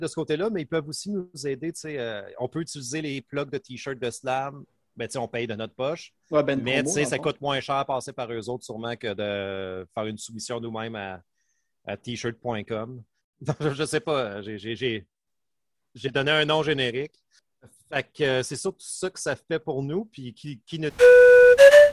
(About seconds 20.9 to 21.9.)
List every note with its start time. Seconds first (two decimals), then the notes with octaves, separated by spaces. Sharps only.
21.00 B4
21.58 C#5
21.71 D5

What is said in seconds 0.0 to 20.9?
de ce côté-là, mais ils peuvent aussi nous aider, tu sais, euh, on peut utiliser les plugs de t-shirt de Slam, ben, tu sais, on paye de notre poche, Ouais, ben, mais promo, tu sais, ça coûte moins cher à passer par eux autres sûrement que de faire une soumission nous-mêmes à, à t-shirt.com. Je sais pas, j'ai- j'ai donné un nom générique. Fait que euh, c'est surtout ça que ça fait pour nous, puis qui, qui ne